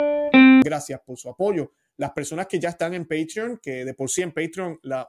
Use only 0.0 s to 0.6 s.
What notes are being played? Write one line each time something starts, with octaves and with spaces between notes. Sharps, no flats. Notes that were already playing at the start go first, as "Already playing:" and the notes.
Already playing: D4
C4